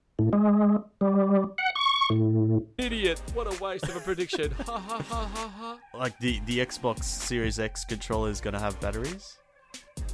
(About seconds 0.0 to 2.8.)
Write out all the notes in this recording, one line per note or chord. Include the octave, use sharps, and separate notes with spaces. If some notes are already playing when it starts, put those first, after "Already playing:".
A2
G#3
G3
F#5
C#6
A2